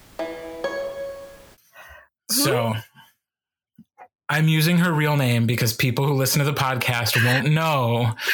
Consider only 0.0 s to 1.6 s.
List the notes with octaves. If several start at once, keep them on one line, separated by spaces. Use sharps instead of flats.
E3
C#5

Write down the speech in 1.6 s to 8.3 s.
So I'm using her real name because people who listen to the podcast won't know